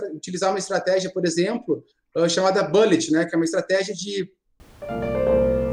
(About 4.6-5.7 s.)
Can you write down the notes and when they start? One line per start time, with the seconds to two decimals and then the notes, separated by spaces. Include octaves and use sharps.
4.82 D5
4.89 C2 A#2 F3 F5
5.02 D5
5.15 C5
5.26 C2 A#2 F3 C5